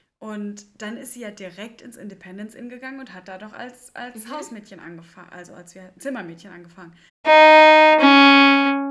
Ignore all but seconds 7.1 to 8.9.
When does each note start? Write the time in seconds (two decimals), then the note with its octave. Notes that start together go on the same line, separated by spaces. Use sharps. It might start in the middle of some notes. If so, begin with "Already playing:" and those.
7.27 D#4
8.00 C#4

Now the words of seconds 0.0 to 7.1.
Und dann ist sie ja direkt ins Independence Inn gegangen und hat da doch als, als Mhm. Hausmädchen angefangen, also als wir Zimmermädchen angefangen.